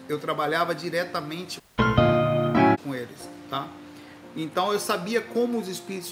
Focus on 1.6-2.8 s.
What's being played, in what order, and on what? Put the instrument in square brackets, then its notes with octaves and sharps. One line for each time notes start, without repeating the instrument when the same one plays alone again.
[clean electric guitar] B1 A2 A3 [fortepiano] C6 F6
[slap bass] A#2 D3 D#3 [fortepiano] F4 [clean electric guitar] D#5
[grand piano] A2 F#3 C#4 [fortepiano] E5 G5 G#5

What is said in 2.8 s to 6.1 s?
com eles, tá? Então eu sabia como os espíritos